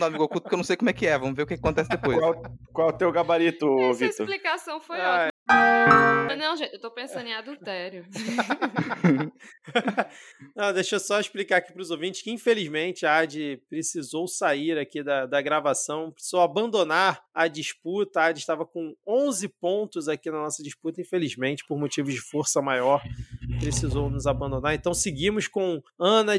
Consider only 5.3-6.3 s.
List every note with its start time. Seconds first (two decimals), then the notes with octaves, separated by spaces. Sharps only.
5.49 A#3 G4 G5 G#5 D#6
5.86 C#3 E6